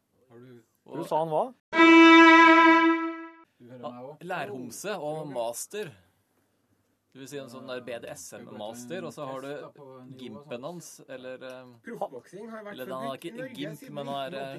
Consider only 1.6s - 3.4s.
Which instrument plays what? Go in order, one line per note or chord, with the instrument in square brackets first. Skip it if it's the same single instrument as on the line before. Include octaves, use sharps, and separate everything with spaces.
[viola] E4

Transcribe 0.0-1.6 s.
Har du Du sa han hva?